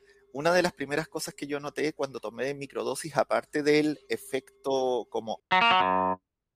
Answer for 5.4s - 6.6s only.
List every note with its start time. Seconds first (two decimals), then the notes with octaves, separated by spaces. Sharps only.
5.52 F#3
5.61 A#3
5.71 F#3
5.80 F#2